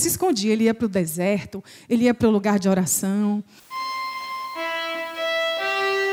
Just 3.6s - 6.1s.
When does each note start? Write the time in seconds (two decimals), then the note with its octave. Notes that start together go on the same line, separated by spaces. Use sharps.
3.72 C6
4.15 C6
4.56 E4
5.16 E5
5.60 G4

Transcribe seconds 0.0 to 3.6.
se escondia. Ele ia para o deserto, ele ia para o lugar de oração.